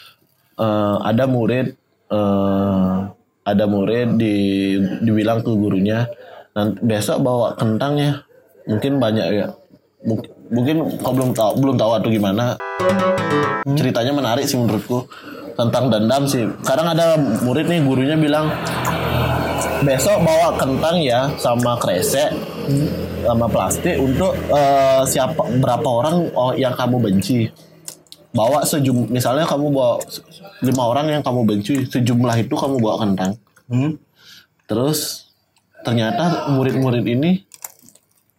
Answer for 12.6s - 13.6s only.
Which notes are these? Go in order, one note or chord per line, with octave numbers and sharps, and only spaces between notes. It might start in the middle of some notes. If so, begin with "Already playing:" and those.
Already playing: G4 B4 E5 G#5
F#3
G3
F#3
E3 C4 E4 A4
D3
C#3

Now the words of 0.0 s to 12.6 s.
eh, ada murid eh, ada murid di dibilang ke gurunya nanti besok bawa kentang ya. Mungkin banyak ya. Mung- mungkin kau belum tahu belum tahu atau gimana.